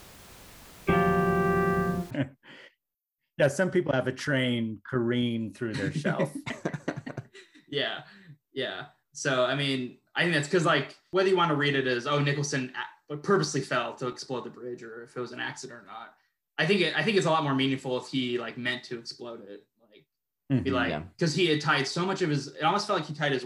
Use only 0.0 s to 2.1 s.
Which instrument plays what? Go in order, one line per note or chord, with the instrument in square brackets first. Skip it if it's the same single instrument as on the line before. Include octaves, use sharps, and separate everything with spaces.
[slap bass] D1 D#2 B2 [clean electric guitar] F3 F#3 F4 [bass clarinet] G4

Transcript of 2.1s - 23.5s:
Yeah. yeah, some people have a train careen through their shelf. yeah, yeah. So I mean, I think that's because like whether you want to read it as oh Nicholson purposely fell to explode the bridge or if it was an accident or not. I think it, I think it's a lot more meaningful if he like meant to explode it. Like be Mhm. like Yeah. because he had tied so much of his it almost felt like he tied his